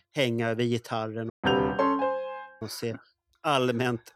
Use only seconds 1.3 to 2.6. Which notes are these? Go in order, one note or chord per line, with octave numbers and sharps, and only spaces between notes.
D#1 D2 C3 B4 G6 F7
C#4 A4 C#5 C6
C5 G#5